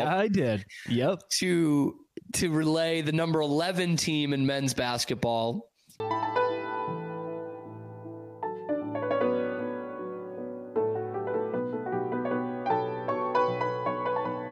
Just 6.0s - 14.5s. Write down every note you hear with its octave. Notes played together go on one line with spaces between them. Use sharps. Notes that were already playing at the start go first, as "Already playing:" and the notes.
Already playing: A2 G4 A4 A5
E4 B5
A5
B4 B5
E4
E3
E4
A2
E4
F#3 A4 A5
D4 D5
A2
C#5
B4
C#4 C#5
F#3 B3 B4
B3
F#3
B3
A2 A3 A4
F#4
F#3 G4
B4
A3 A4
B1 B3 B4
A3 A4
F#4
B1 G4
B3 B4
C#5
B2 B3 B4
G5
B1 A4 A5
B2 C#5 C#6
B4 B5
B1
B4 B5
B1 C#5 C#6
B4 B5
A5
B1 B4 B5